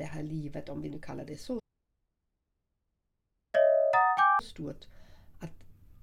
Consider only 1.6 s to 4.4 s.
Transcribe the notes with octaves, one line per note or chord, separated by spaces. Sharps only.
C#5 D#5 E5
F#5 A#5 D#6 A6
G5 G#5 D6 G6